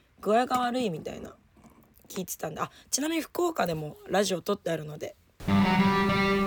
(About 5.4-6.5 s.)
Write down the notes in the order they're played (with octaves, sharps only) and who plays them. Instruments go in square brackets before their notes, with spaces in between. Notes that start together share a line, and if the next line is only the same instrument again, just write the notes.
[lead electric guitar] G2
G3
F#3
G3
G3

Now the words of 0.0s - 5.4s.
具合が悪いみたいな聞いてたんであちなみに福岡でもラジオ撮ってあるので